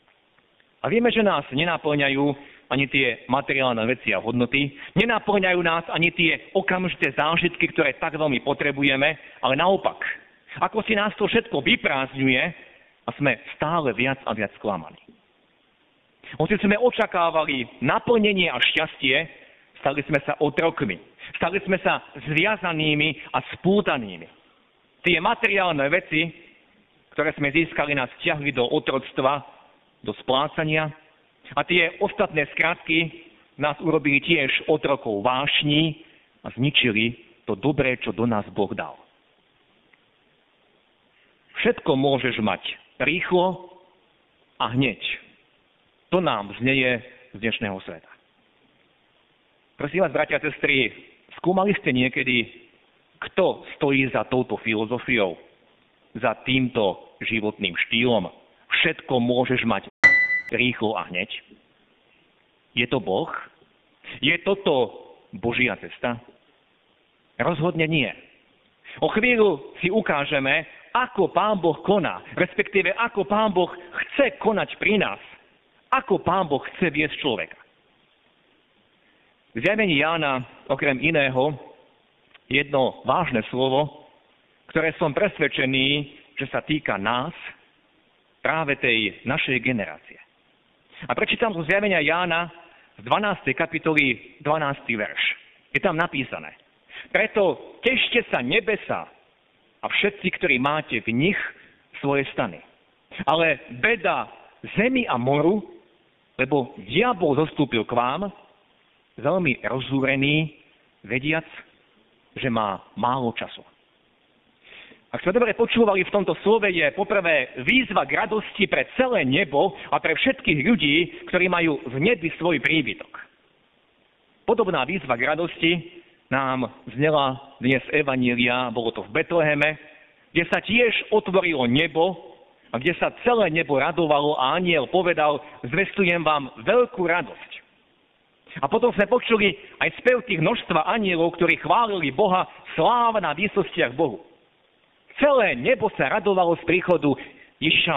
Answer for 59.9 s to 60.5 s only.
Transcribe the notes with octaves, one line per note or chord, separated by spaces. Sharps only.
B6